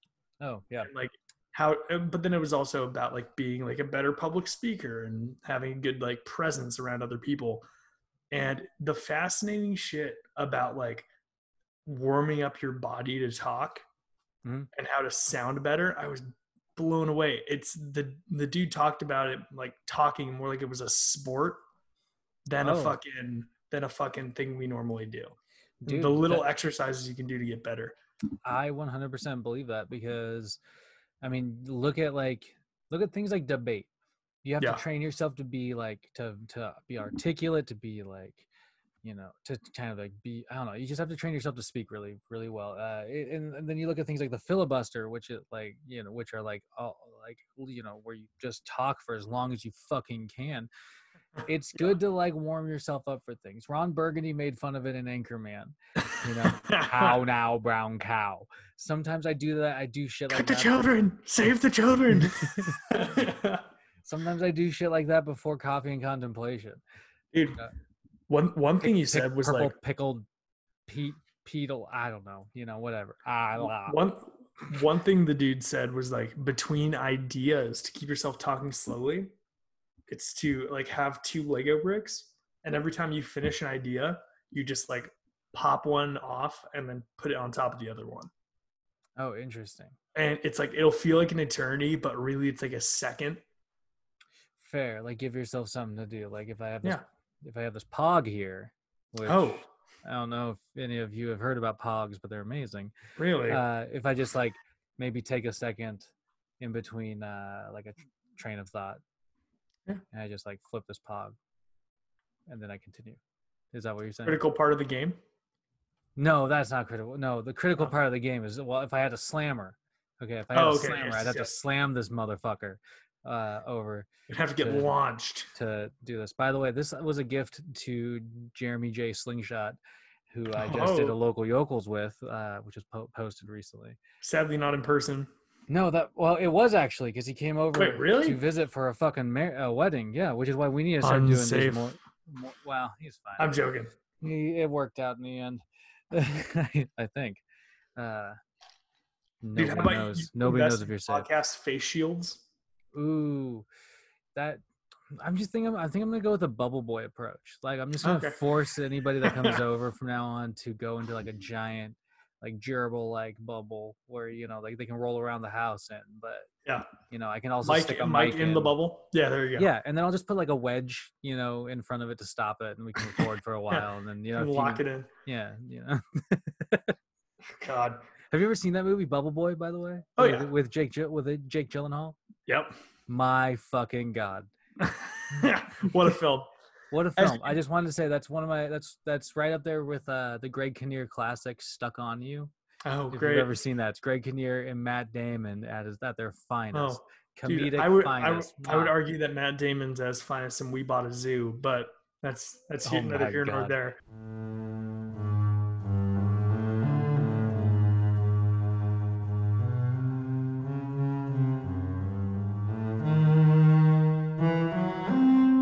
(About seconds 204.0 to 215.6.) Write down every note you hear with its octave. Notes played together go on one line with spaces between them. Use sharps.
A2
G#2
G2
G#2
A2
D3
A2
G#2
G#2
G#2
B2
C3
C#3
C#3
C3
F#2
G2
G#2
A2
D#3
E3
F#3
C4